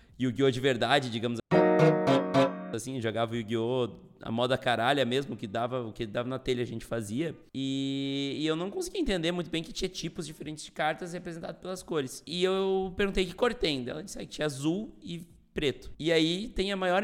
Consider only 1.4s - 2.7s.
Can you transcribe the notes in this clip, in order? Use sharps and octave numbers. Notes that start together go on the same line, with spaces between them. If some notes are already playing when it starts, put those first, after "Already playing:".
F3 F#3 A#3 D#4
D#3
C3
C3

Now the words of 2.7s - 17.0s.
assim, jogava Yu-Gi-Oh a moda caralha mesmo, que dava, o que dava na telha a gente fazia. E, e eu não conseguia entender muito bem que tinha tipos diferentes de cartas representadas pelas cores. E eu perguntei que cor tem, ela disse que tinha azul e preto. E aí tem a maior